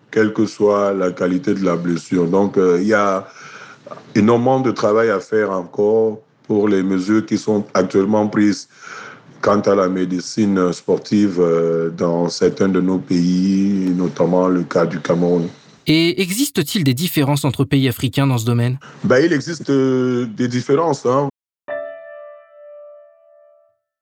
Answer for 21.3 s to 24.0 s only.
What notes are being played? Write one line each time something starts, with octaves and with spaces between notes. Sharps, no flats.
D5 E5 A6